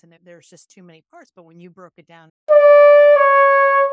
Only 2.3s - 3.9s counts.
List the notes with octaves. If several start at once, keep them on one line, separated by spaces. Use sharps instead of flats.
D5
C#5